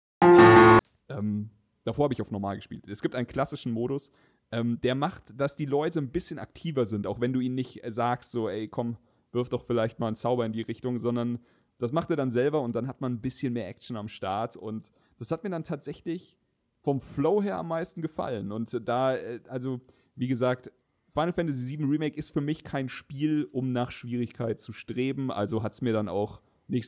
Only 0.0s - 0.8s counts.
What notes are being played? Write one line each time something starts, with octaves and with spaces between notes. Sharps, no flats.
F3
A2
A2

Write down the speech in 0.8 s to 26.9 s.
Ähm, davor habe ich auf normal gespielt. Es gibt einen klassischen Modus, ähm, der macht, dass die Leute ein bisschen aktiver sind, auch wenn du ihnen nicht äh, sagst, so, ey, komm, wirf doch vielleicht mal einen Zauber in die Richtung, sondern das macht er dann selber und dann hat man ein bisschen mehr Action am Start und das hat mir dann tatsächlich vom Flow her am meisten gefallen und da, äh, also, wie gesagt, Final Fantasy VII Remake ist für mich kein Spiel, um nach Schwierigkeit zu streben, also hat's mir dann auch nicht